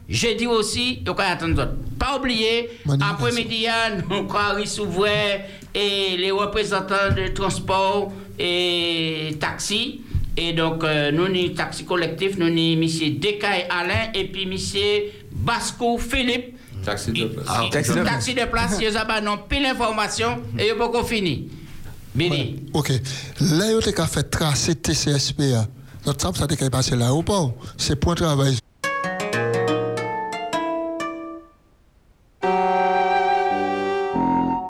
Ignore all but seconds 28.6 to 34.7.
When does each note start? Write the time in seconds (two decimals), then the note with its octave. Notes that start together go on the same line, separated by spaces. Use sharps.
28.84 C#5
29.04 F#3
29.20 G#3
29.33 A#2
29.53 F#3
29.68 D#4
29.97 A4
30.32 F5
30.53 E4
31.00 D5
32.43 F#3 G4 G5
33.51 G2
34.13 F1 A#5